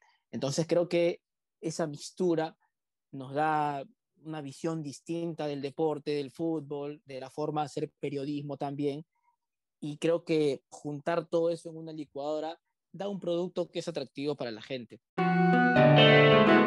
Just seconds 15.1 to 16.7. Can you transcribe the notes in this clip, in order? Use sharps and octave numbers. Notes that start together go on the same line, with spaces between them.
F3 F#4
B3
A#2 D3 G4 D#5
A3 C5
G#3
E3 B3 F#4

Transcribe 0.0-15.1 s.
Entonces creo que esa mistura nos da una visión distinta del deporte, del fútbol, de la forma de hacer periodismo también. Y creo que juntar todo eso en una licuadora da un producto que es atractivo para la gente.